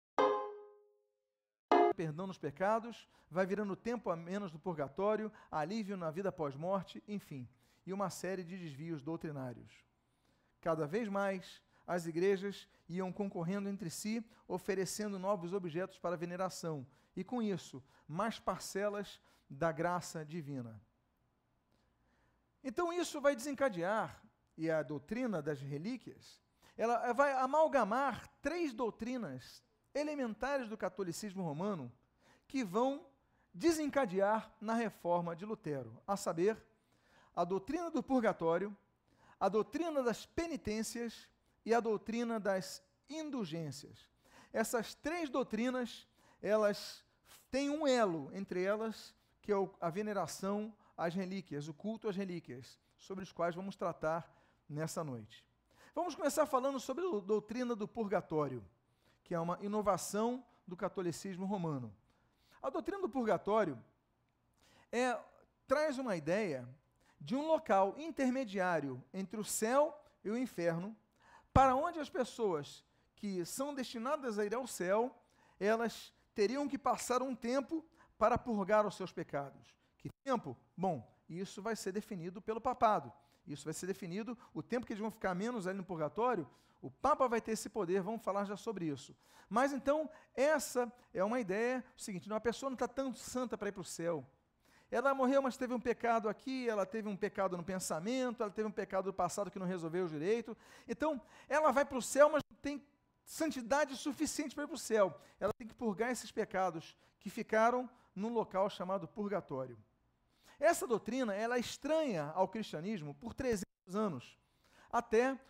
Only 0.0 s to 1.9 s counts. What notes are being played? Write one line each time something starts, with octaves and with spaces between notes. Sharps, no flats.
G#4 C5
F4 G#4